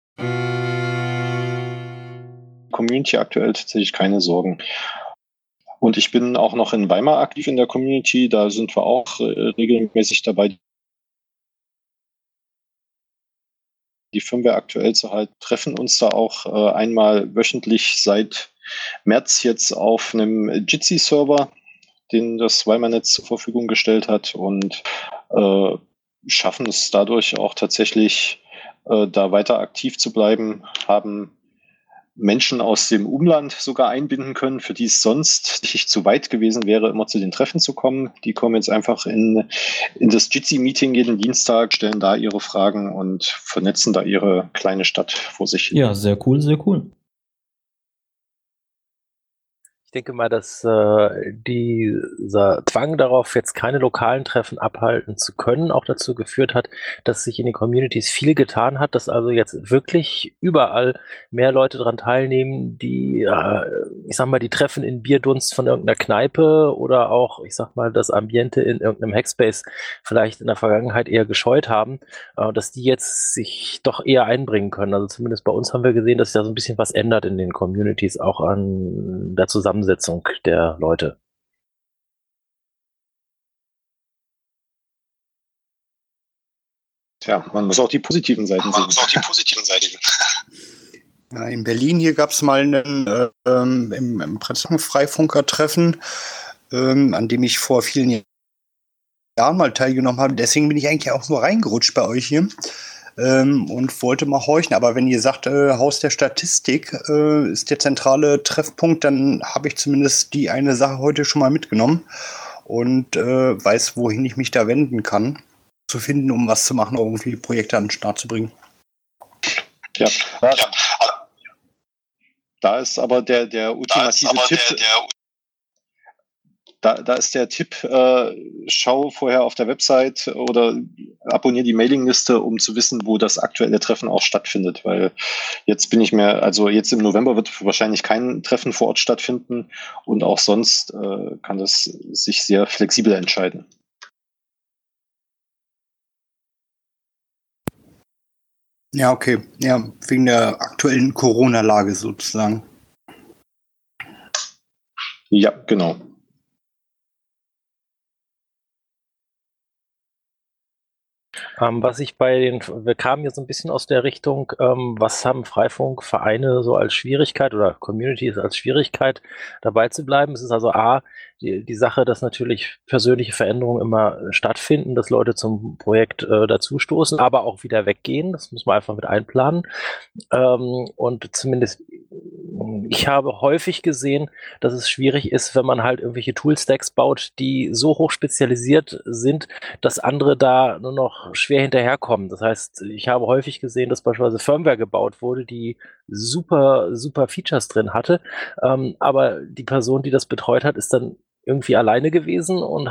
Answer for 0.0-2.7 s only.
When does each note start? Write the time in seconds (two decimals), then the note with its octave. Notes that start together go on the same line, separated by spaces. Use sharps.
0.18 B2 F4 F#4